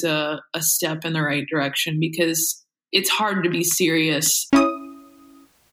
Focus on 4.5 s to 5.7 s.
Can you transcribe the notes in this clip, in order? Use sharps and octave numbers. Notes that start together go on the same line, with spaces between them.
C#4 E4 D#6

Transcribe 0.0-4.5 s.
a, a step in the right direction because it's hard to be serious